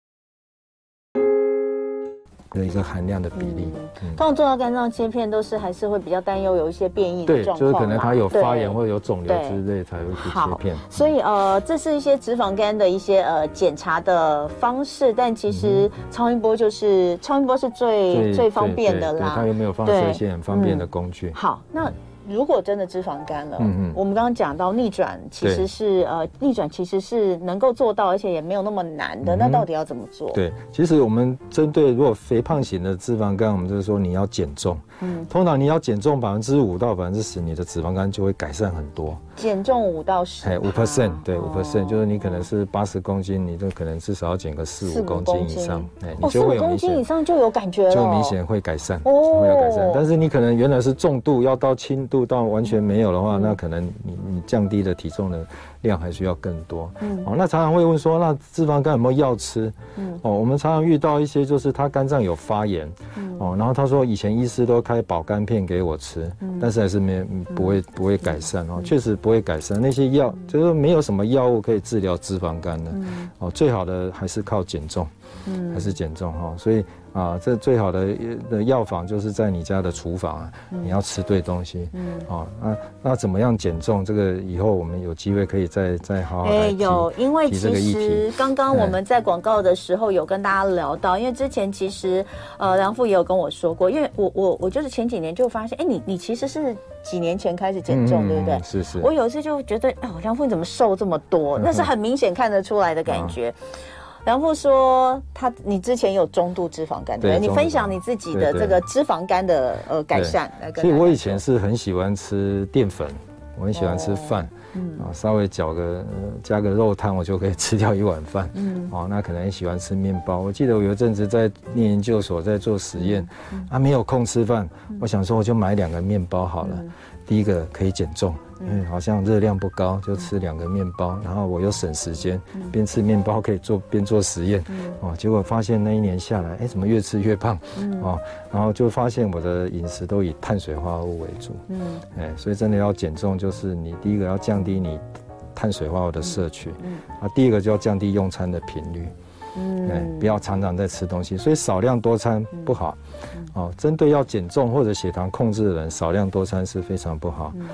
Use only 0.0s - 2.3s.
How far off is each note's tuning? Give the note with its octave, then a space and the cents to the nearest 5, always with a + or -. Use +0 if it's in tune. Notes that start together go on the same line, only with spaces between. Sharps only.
C4 +30 G#4 +0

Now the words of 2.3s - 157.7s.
的一个含量的比例，通常做到肝脏切片都是还是会比较担忧有一些变异的状况，对，就是可能它有发炎或者有肿瘤之类才会去切片。所以呃，这是一些脂肪肝的一些呃检查的方式，但其实超音波就是超音波是最最方便的啦。它又没有放射线，很方便的工具。好，那。如果真的脂肪肝了，嗯嗯，我们刚刚讲到逆转其实是呃逆转其实是能够做到，而且也没有那么难的。那到底要怎么做？对，其实我们针对如果肥胖型的脂肪肝，我们就是说你要减重，嗯，通常你要减重百分之五到百分之十，你的脂肪肝就会改善很多。减重五到十，哎，五 percent，对，五 percent，就是你可能是八十公斤，你就可能至少要减个四五公斤以上，哎，你就会有明显，四五公斤以上就有感觉了，就明显会改善，哦，会有改善。但是你可能原来是重度，要到轻度到完全没有的话，那可能你你降低的体重的量还需要更多。嗯，哦，那常常会问说，那脂肪肝有没有药吃？嗯，哦，我们常常遇到一些就是他肝脏有发炎，嗯，哦，然后他说以前医师都开保肝片给我吃，嗯，但是还是没不会不会改善哦，确实不会改善。那些药就是没有什么药物可以治疗脂肪肝的，哦，最好的还是靠减重，嗯，还是减重哈，所以。啊，这最好的的药房就是在你家的厨房啊，嗯、你要吃对东西。嗯，啊，那那怎么样减重？这个以后我们有机会可以再再好好。哎，有，因为其实刚刚我们在广告的时候有跟大家聊到，因为之前其实呃梁父也有跟我说过，因为我我我就是前几年就发现，哎，你你其实是几年前开始减重，嗯、对不对？是是。我有一次就觉得，哦，梁父你怎么瘦这么多？嗯、 那是很明显看得出来的感觉。嗯梁父说：“他，你之前有中度脂肪肝，对，你分享你自己的这个脂肪肝的呃改善来跟。所以我以前是很喜欢吃淀粉，我很喜欢吃饭，嗯。啊，稍微搅个加个肉汤，我就可以吃掉一碗饭，嗯。哦，那可能很喜欢吃面包。我记得我有一阵子在念研究所，在做实验，啊，没有空吃饭，我想说我就买两个面包好了，第一个可以减重。”嗯，好像热量不高，就吃两个面包，然后我又省时间，边吃面包可以做边做实验，哦，结果发现那一年下来，哎，怎么越吃越胖，哦，然后就发现我的饮食都以碳水化合物为主，嗯，哎，所以真的要减重，就是你第一个要降低你碳水化合物的摄取，嗯，啊，第二个就要降低用餐的频率。嗯，不要常常在吃东西，所以少量多餐不好。哦，针对要减重或者血糖控制的人，少量多餐是非常不好，